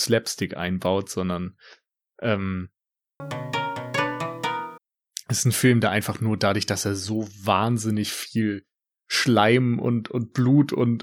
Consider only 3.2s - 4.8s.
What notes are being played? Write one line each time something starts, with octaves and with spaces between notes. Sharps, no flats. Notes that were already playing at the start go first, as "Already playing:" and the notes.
Already playing: D3 C#4
B2
C#4 A#4
B2
D4 B4 C#5
E3
B3 A#4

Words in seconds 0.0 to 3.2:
Slapstick einbaut, sondern ähm,